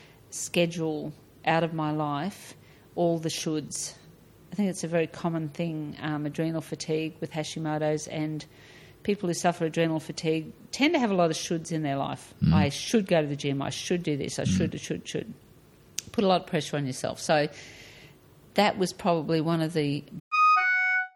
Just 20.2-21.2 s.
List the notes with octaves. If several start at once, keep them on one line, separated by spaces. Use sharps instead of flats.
D#6
F#5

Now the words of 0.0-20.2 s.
schedule out of my life, all the shoulds. I think it's a very common thing, um, adrenal fatigue with Hashimoto's, and people who suffer adrenal fatigue tend to have a lot of shoulds in their life. I should go to the gym, I should do this, I should, should, should. Put a lot of pressure on yourself. So that was probably one of the